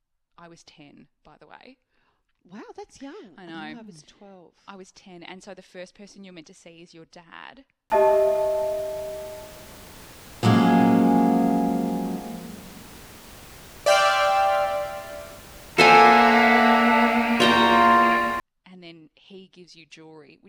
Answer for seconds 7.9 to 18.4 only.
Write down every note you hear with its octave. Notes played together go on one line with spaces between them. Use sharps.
G4 D#5 E5 A5
F3 F#3 G#3 A#3 C#4
D5 E5 G5 C6 F6
A#3 D4 A4 C5 E5 F#5 G#5
E2 E3 F4 C#5 D5 G5 A#5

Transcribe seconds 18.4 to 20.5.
And then he gives you jewelry.